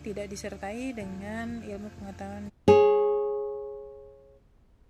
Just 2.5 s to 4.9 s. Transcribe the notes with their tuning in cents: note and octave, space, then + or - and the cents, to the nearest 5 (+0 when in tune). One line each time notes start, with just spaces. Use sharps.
G#4 +0 C#5 -25